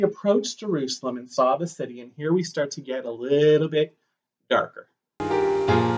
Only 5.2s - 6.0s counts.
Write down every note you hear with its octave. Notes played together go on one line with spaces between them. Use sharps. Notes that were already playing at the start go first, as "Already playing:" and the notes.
Already playing: G2 D#3 F4 G#4
G4 A#4
A#2 F3 F4 G#4